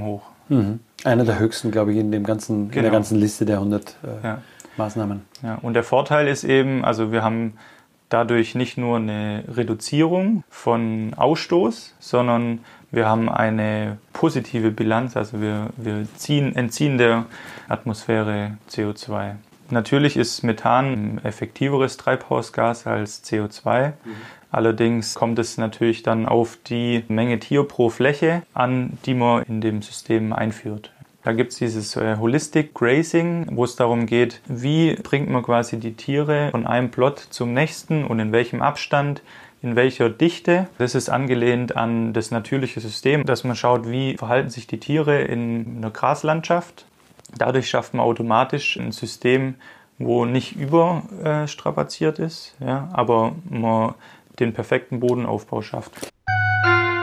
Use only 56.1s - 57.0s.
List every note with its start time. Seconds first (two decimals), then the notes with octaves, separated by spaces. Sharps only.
56.28 G#2 F#5 G6
56.64 F4 F6 F#6 A6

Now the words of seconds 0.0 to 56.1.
hoch. Mhm. Einer der höchsten, glaube ich, in, dem ganzen, genau. in der genau. ganzen Liste der 100 äh, ja. Maßnahmen. Ja, und der Vorteil ist eben, also wir haben dadurch nicht nur eine Reduzierung von Ausstoß, sondern wir haben eine positive Bilanz, also wir, wir ziehen, entziehen der Atmosphäre CO2. Natürlich ist Methan ein effektiveres Treibhausgas als CO2. Mhm. Allerdings kommt es natürlich dann auf die Menge Tier pro Fläche an, die man in dem System einführt. Da gibt es dieses äh, Holistic Grazing, wo es darum geht, wie bringt man quasi die Tiere von einem Plot zum nächsten und in welchem Abstand, in welcher Dichte. Das ist angelehnt an das natürliche System, dass man schaut, wie verhalten sich die Tiere in einer Graslandschaft. Dadurch schafft man automatisch ein System, wo nicht überstrapaziert ist, ja, aber man den perfekten Bodenaufbau schafft.